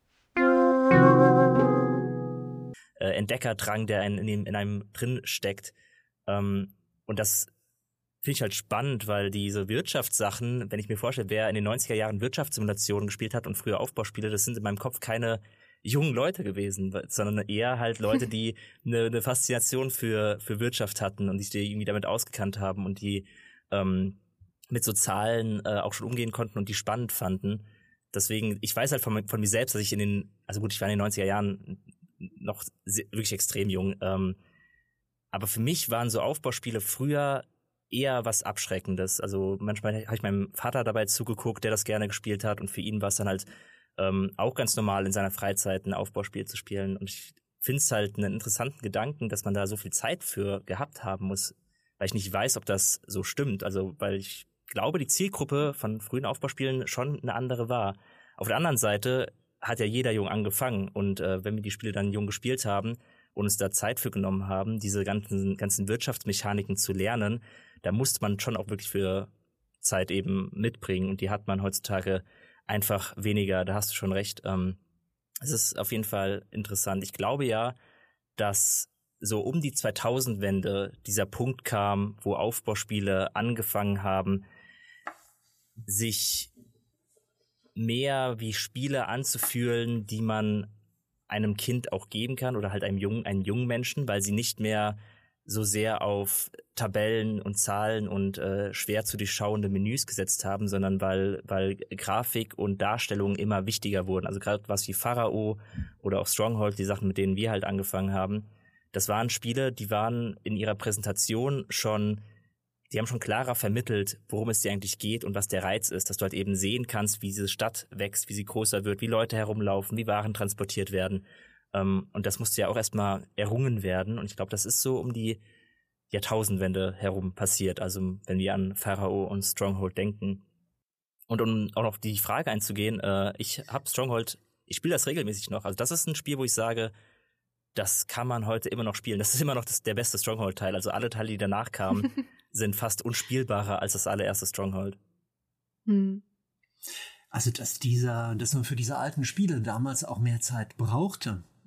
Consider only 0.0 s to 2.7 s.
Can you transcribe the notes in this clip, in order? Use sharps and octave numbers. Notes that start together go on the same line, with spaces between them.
C4 F4
C3 D#3 F3 F#4
B3 G#4